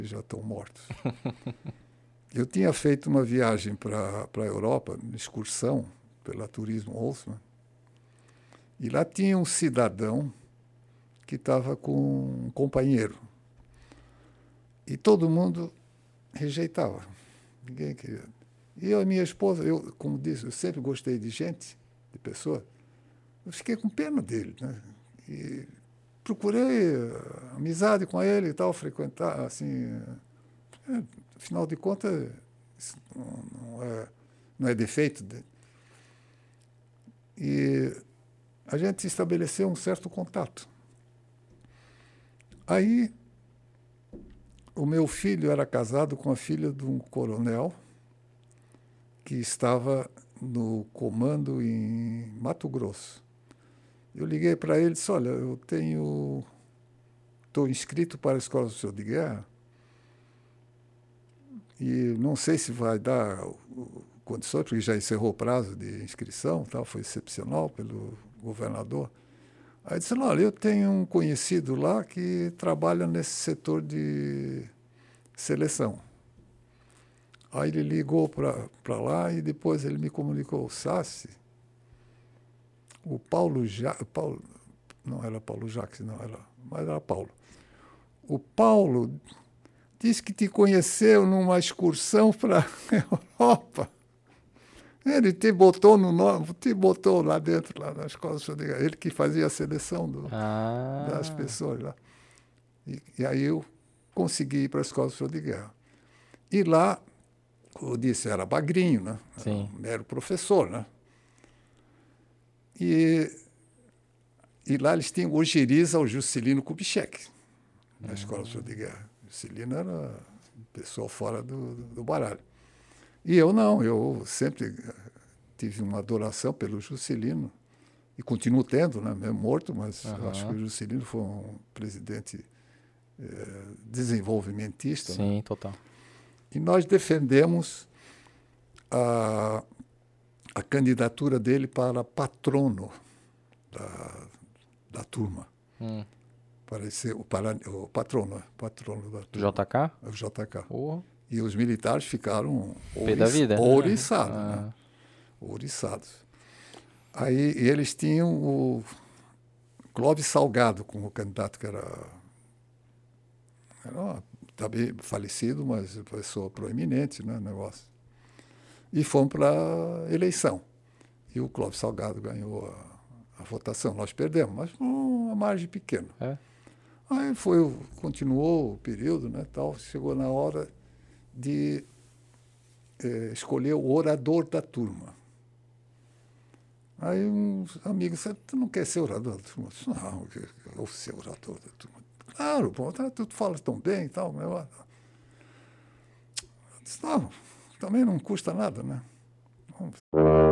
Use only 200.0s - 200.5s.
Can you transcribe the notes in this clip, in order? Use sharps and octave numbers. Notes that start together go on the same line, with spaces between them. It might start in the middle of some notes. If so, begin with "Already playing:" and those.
D#2